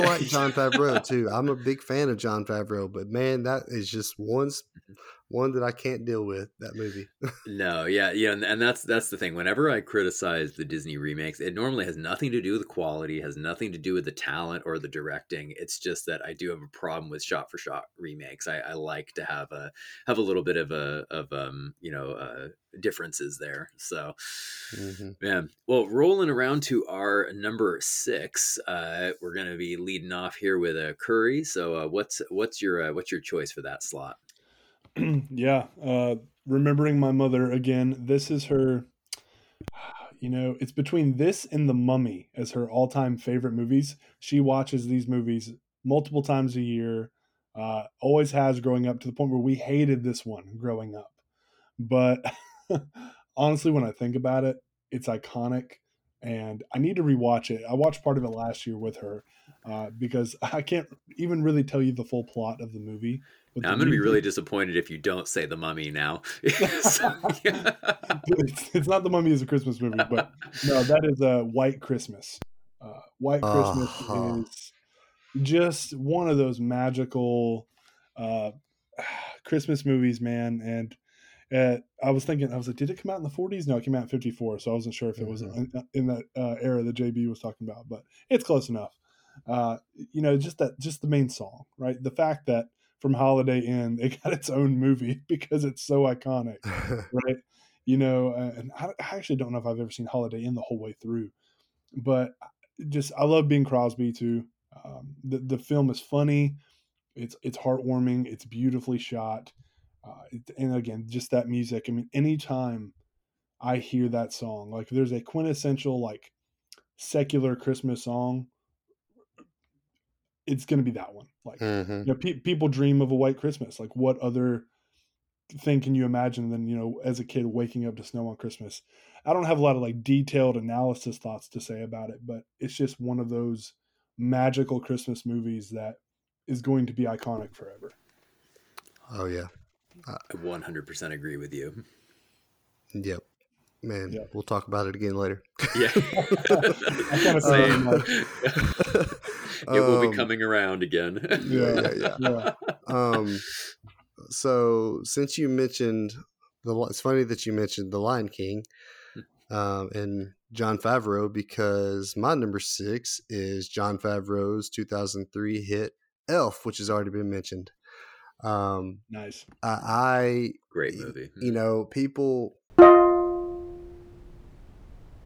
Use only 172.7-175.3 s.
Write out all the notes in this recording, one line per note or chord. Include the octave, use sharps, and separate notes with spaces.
F4 D#5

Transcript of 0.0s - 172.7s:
yeah. like Jon Favreau too. I'm a big fan of Jon Favreau, but man, that is just one one that I can't deal with. That movie. no, yeah, yeah, and, and, that's that's the thing. Whenever I criticize the Disney remakes, it normally has nothing to do with the quality, has nothing to do with the talent or the directing. It's just that I do have a problem with shot for shot remakes. I, I like to have a have a little bit of a of um you know uh, differences there. So, mm-hmm. man, well, rolling around to our number six, uh, we're going to be leading off here with a curry. So, uh, what's what's your uh, what's your choice for that slot? yeah, uh, remembering my mother again. This is her. You know, it's between this and The Mummy as her all-time favorite movies. She watches these movies multiple times a year. Uh, always has growing up to the point where we hated this one growing up. But honestly, when I think about it, it's iconic and I need to rewatch it. I watched part of it last year with her uh, because I can't even really tell you the full plot of the movie. Now, I'm going to be really disappointed if you don't say the Mummy now. so, yeah. it's, it's, not the Mummy as a Christmas movie, but no, that is a White Christmas. Uh, White Christmas uh-huh. is just one of those magical uh, Christmas movies, man, and I was thinking, I was like, did it come out in the 40s? No, it came out in 54. So I wasn't sure if it was mm-hmm. in, in, that uh, era that JB was talking about, but it's close enough. Uh, you know, just that, just the main song, right? The fact that from Holiday Inn, it got its own movie because it's so iconic, right? You know, uh, and I, I, actually don't know if I've ever seen Holiday Inn the whole way through, but just I love Bing Crosby too. Um, the the film is funny, it's it's heartwarming, it's beautifully shot. Uh, and again, just that music. I mean, anytime I hear that song, like there's a quintessential like secular Christmas song, it's going to be that one. Like, Mhm. you know, pe- people dream of a white Christmas. Like, what other thing can you imagine than you know, as a kid waking up to snow on Christmas? I don't have a lot of like detailed analysis thoughts to say about it, but it's just one of those magical Christmas movies that is going to be iconic forever. Oh yeah. I 100% agree with you. Yep. Man, Yep. we'll talk about it again later. Yeah. I kinda feel Same. like- it will Um, be coming around again. Yeah, yeah, yeah. yeah. um so since you mentioned the it's funny that you mentioned the lion king um and jon favreau because my number six is jon favreau's 2003 hit elf which has already been mentioned um Nice. i, Great movie. you know people